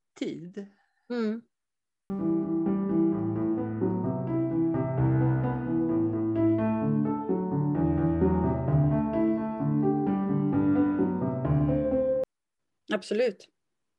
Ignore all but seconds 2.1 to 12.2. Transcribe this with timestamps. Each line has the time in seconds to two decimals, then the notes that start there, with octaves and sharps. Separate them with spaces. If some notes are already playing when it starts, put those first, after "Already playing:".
Already playing: G3
2.19 E3
2.43 E3
2.66 G3
2.89 E3
3.12 A2
3.35 A2
3.58 B3
3.81 F#3
4.04 C3
4.27 E4
4.51 E3
4.74 C3
4.98 C2
5.21 B3
5.43 B3
5.66 E3
5.89 A2
6.13 A2
6.35 E4
6.58 A3
6.82 D3
7.05 A4
7.29 F#3
7.51 D3
7.75 E2
7.98 E2
8.21 F#3
8.44 C3
8.68 D2
8.91 A3
9.13 E4
9.37 A3
9.60 D3
9.82 G4
10.07 G3
10.29 D3
10.53 G2
10.75 B3
10.99 F#3
11.21 C3
11.45 D2
11.68 C4
11.91 C4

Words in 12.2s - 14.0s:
Absolut.